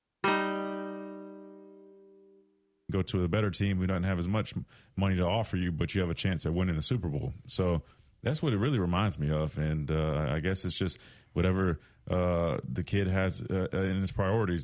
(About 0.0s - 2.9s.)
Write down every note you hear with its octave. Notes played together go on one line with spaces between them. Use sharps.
G3 D#4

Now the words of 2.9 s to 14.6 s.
go to a better team who doesn't have as much money to offer you, but you have a chance at winning a Super Bowl. So that's what it really reminds me of, and uh, I guess it's just whatever uh, the kid has uh, in his priorities.